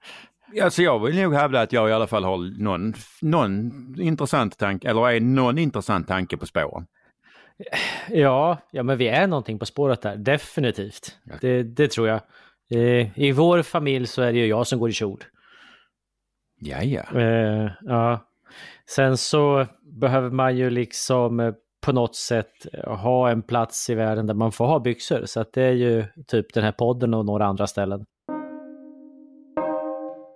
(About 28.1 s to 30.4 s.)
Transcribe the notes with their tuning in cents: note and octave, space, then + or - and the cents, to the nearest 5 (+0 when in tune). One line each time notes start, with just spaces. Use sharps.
C4 +35 D#4 -20
D#4 +0 C5 +30 G5 +0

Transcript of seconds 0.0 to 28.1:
alltså jag vill nog hävda att jag i alla fall har någon, någon intressant tanke, eller är någon intressant tanke på spåren. Ja, ja men vi är någonting på spåret där, definitivt. Ja. Det, det, tror jag. I, I vår familj så är det ju jag som går i kjol. Ja, ja. Eh, ja. Sen så behöver man ju liksom eh, på något sätt eh, ha en plats i världen där man får ha byxor. Så att det är ju typ den här podden och några andra ställen.